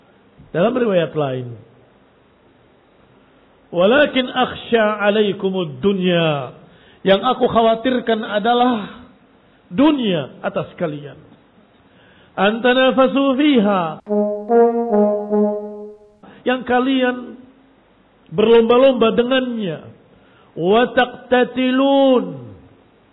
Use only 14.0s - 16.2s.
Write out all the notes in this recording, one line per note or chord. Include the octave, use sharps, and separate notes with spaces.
G#3
A#3
G#3
G#3